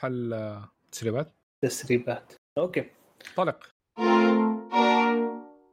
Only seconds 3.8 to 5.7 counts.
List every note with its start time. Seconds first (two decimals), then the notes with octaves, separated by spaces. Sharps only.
3.98 A3 C4 F4 A#4
4.73 A#3 D4 F#4 A#4